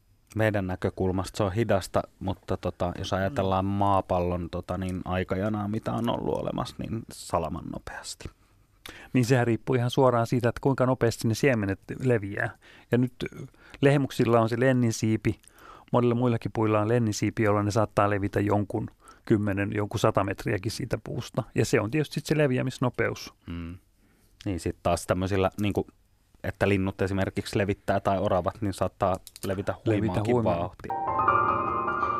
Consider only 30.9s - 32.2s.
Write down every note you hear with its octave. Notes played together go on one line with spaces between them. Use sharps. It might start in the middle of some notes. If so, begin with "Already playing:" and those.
Already playing: G5 A#5
A5 C6
D#6
D6 F6
C6 D#6
C6 D#6
D6 F6
D6